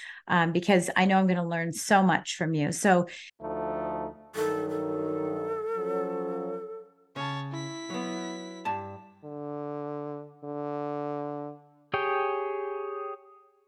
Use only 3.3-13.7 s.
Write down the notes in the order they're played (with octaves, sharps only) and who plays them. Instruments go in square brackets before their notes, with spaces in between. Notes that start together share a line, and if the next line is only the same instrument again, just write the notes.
[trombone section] D2 F3 A3 D#4
[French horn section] G2 D#3 F#3 [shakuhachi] A4
[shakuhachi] A4
[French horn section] F3 F#3 C#4
[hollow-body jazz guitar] C#3 [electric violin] C#5 A5
[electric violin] E4 B6
[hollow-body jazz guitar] F#3 B3
G2 A5
[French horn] D3
D3
[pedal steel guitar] G4 G#4 C#5 G5